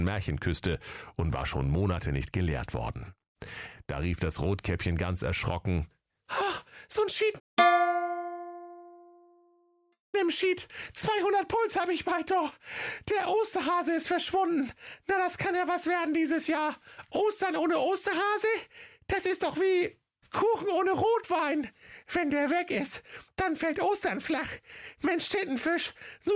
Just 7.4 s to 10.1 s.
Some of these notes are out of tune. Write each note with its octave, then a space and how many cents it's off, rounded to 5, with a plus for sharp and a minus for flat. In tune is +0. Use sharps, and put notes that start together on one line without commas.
F4 -5 F5 +30 D6 +0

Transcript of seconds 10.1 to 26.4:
mit dem Sheet. 200 Puls habe ich bald doch. Der Osterhase ist verschwunden. Na, das kann ja was werden dieses Jahr. Ostern ohne Osterhase? Das ist doch wie Kuchen ohne Rotwein. Wenn der weg ist, dann fällt Ostern flach. Mensch, Tintenfisch, du